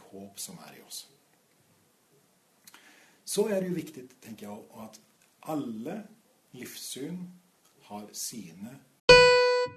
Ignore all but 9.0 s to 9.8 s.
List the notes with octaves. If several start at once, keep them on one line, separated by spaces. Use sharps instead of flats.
B4